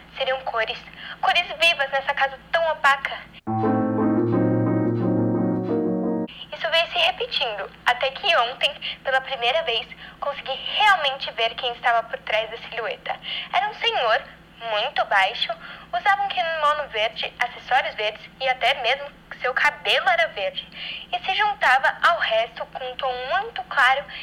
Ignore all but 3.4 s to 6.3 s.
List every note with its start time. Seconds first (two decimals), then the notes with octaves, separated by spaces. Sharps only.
3.47 A2
3.63 A3 C4 D#4
3.81 A2
3.98 A3 C4 D#4
4.15 A#2
4.32 F#3 C4 D#4
4.49 A#2
4.66 F#3 C4 D#4
4.83 A#2
5.00 F#3 C4 D#4
5.17 A#2
5.35 F#3 C4 D#4
5.51 F#3
5.68 A#3 D#4
5.85 F#3
6.03 A#3 D#4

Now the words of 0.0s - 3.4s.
Seriam cores, cores vivas nessa casa tão opaca.